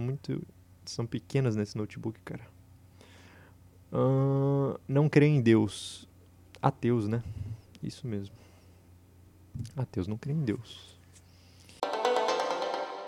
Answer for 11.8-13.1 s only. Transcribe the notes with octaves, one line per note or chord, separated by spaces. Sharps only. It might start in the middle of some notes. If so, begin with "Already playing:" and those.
G3
A3
B3
A3
F3
G3
F3
G3
G3